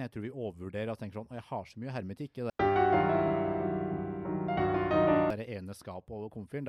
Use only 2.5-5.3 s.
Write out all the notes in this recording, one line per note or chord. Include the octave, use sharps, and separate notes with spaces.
G2 G4 G5
F#4 F#5
D#3 F#3 F4 F5
E4 E5
G2
D#3 F#3
G2
D#3 F#3
F5
G2 F#4 F#5
F4 F5
D#3 F#3 D#4 D#5
D4 D5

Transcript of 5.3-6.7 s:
der ene skapet over komfyren.